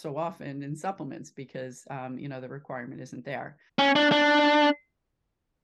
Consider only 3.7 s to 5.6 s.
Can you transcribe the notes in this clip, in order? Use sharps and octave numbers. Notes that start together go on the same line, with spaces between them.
C#4
D4
D4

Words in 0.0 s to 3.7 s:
so often in supplements because um, you know the requirement isn't there.